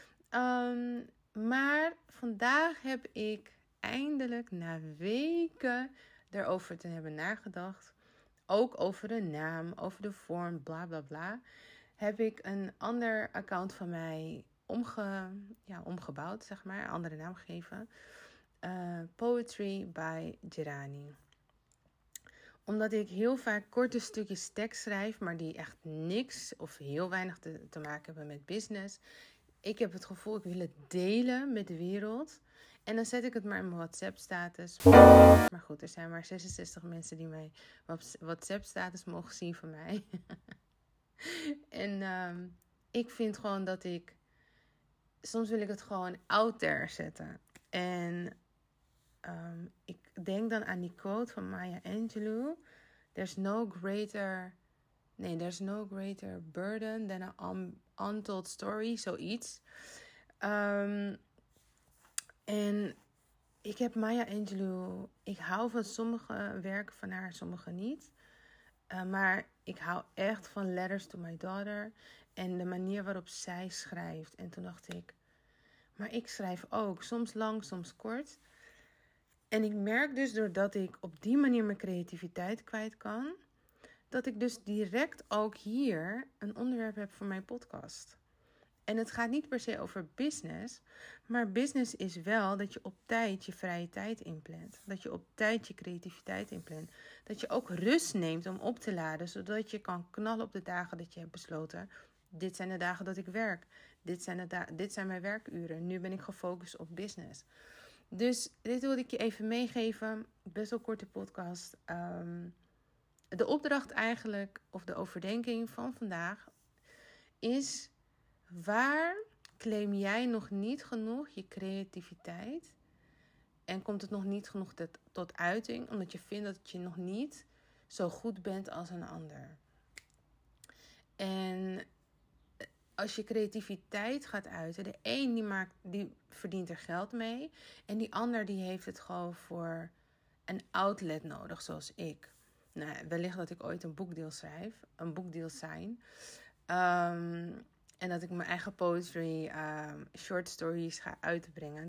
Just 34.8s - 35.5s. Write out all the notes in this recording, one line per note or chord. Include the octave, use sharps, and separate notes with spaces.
F#2
F2 A#3 D#4 F#4 B4 D5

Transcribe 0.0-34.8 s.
Um, maar vandaag heb ik eindelijk na weken erover te hebben nagedacht, ook over de naam, over de vorm, bla bla bla, heb ik een ander account van mij omge, ja, omgebouwd, zeg maar, een andere naam gegeven. Uh, Poetry by Gerani omdat ik heel vaak korte stukjes tekst schrijf, maar die echt niks of heel weinig te, te maken hebben met business. Ik heb het gevoel, ik wil het delen met de wereld. En dan zet ik het maar in mijn WhatsApp-status.